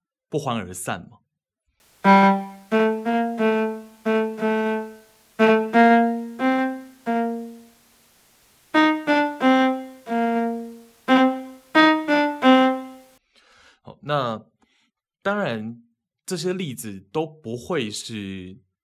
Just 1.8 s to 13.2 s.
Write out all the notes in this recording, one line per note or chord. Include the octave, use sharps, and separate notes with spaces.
G3
A3
A#3
A3
A3
A3
A3
A#3
C4
A#3
D#4
D4
C4
A#3
C4
D#4
D4
C4